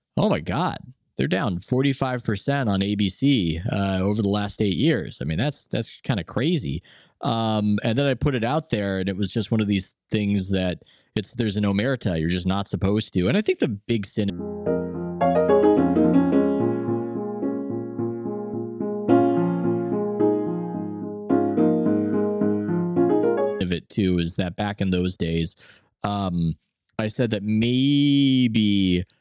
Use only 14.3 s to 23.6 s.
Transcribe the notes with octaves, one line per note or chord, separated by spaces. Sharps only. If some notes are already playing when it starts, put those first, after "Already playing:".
Already playing: F2
G#3
F2 A#4 D#5
F3
F2 C#5 F5
A#4 D#5
G#3 G#4 C#5
D#4 G#4
F2 C#4 F4
A#3 D#4
F3
C#4
G#3 C#4
A#2
A#2
G#3
G#3 C#4
A#2
A#2
G#3
A#2
G#3
A#2 C#4 F4
F3
A#2
G#3
A#2 D#4 G#4
F3
G#2
G#3
G#2 C#4 F4
F3 A#3 D#4
G#2
G#3
G#2
F3
A#2 C#4 F4
D#4 G#4
G#3 F4 A#4
G#4 C#5